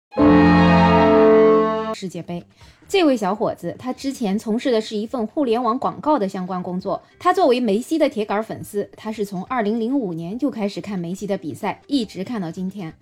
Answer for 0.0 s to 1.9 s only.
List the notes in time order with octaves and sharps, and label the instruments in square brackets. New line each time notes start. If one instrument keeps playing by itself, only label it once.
[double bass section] F2 F3 [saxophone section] A3 [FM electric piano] D4 C5 [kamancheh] G#5 A#5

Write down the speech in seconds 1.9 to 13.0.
世世界杯，这位小伙子，他之前从事的是一份互联网广告的相关工作。他作为梅西的铁杆粉丝，他是从二零零五年就开始看梅西的比赛，一直看到今天。